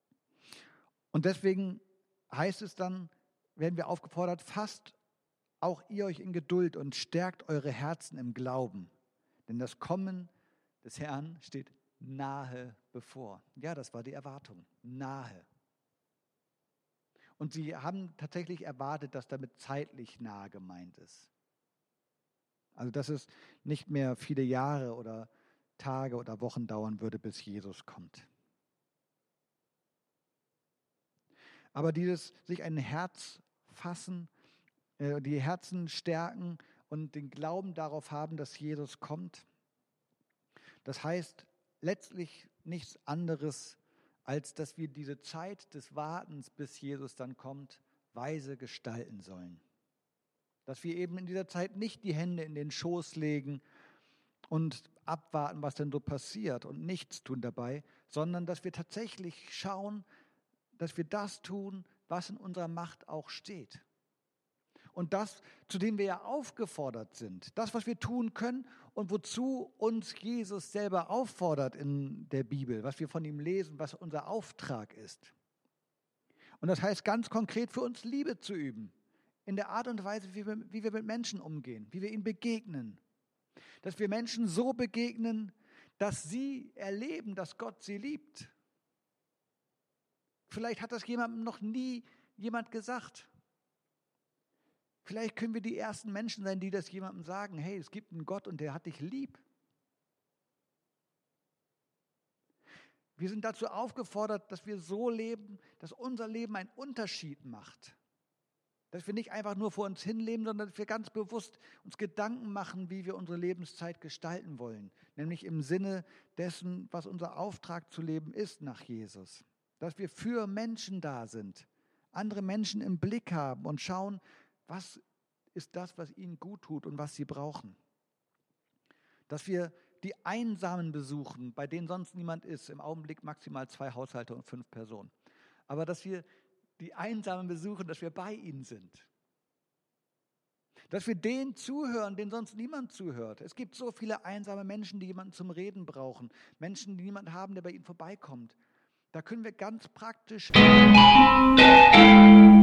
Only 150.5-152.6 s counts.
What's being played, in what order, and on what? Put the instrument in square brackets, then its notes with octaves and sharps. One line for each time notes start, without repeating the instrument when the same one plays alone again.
[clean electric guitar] B1 G#3 B3 D#5
G#5 B5
C4
B4 D#5 G#5 A5
G#3 E4 A4 F5 G5